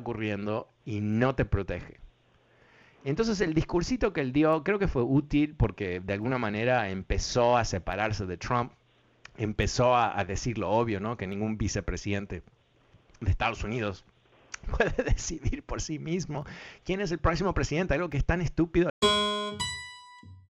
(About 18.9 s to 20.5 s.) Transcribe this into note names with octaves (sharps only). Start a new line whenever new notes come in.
G#3
B5